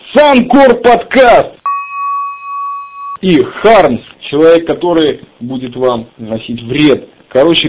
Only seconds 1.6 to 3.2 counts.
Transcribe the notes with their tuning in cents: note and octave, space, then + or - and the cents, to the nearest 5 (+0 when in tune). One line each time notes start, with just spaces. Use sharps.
C#6 +25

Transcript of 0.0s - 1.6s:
Санкор подкаст